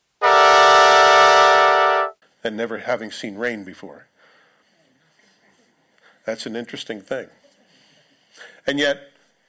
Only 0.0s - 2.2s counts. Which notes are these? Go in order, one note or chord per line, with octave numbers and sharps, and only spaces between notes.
G4 A4 A#4 D5 E5 F#5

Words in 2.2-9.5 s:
and never having seen rain before? That's an interesting thing. And yet,